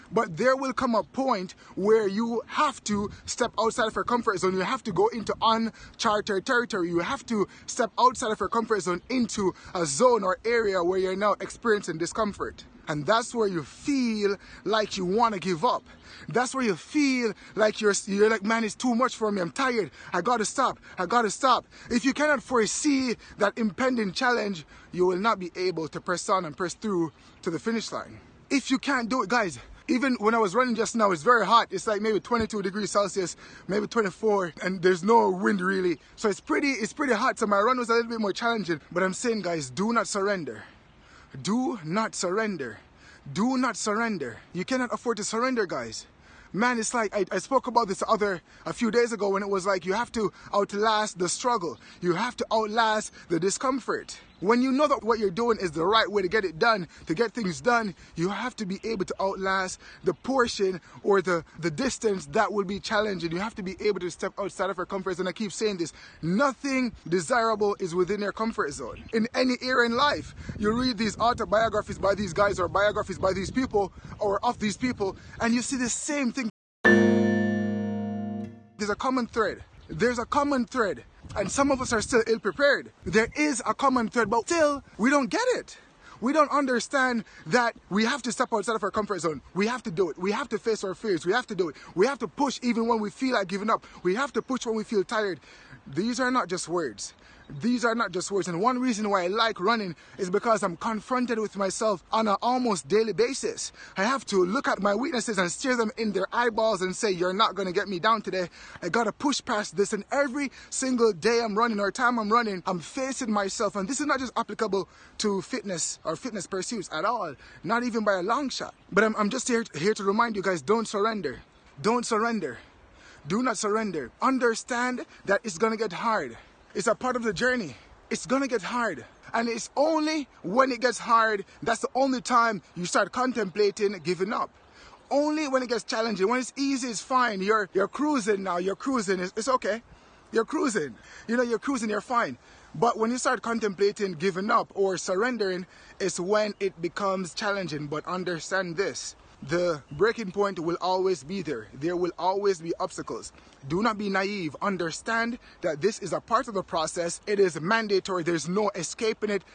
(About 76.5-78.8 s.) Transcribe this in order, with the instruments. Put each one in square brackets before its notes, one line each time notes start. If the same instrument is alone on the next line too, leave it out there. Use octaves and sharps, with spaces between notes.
[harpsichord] G#2 [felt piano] A#3 F4 A6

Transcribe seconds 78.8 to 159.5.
There's a common thread. There's a common thread. And some of us are still ill prepared. There is a common thread, but still, we don't get it we don't understand that we have to step outside of our comfort zone. We have to do it. We have to face our fears. We have to do it. We have to push even when we feel like giving up. We have to push when we feel tired. These are not just words. These are not just words. And one reason why I like running is because I'm confronted with myself on an almost daily basis. I have to look at my weaknesses and stare them in their eyeballs and say, You're not going to get me down today. I got to push past this. And every single day I'm running or time I'm running, I'm facing myself. And this is not just applicable to fitness or fitness pursuits at all, not even by a long shot. But I'm, I'm just here, here to remind you guys don't surrender. Don't surrender. Do not surrender. Understand that it's going to get hard. It's a part of the journey. It's gonna get hard. And it's only when it gets hard, that's the only time you start contemplating giving up. Only when it gets challenging. When it's easy, it's fine. You're you're cruising now. You're cruising. It's, it's okay. You're cruising. You know, you're cruising, you're fine. But when you start contemplating giving up or surrendering, it's when it becomes challenging. But understand this the breaking point will always be there. There will always be obstacles. Do not be naive. Understand that this is a part of the process. It is mandatory. There's no escaping it.